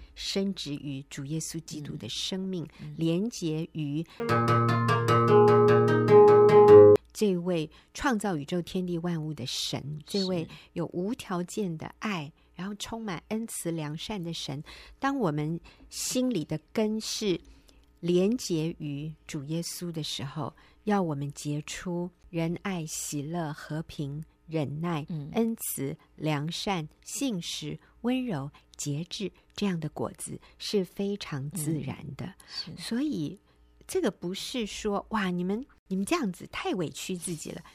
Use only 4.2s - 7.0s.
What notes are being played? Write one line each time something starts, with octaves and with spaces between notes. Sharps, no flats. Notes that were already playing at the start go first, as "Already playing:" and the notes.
Already playing: A#3
A#2
A#2
F4
A#3
A#2
G#3
A#2
A#2
D#4
G#3
A#2
G#3
G#2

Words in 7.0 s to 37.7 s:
这位创造宇宙天地万物的神，这位有无条件的爱。然后充满恩慈良善的神，当我们心里的根是连结于主耶稣的时候，要我们结出仁爱、喜乐、和平、忍耐、恩慈、良善、信实、温柔、节制这样的果子是非常自然的。嗯、所以这个不是说哇，你们你们这样子太委屈自己了。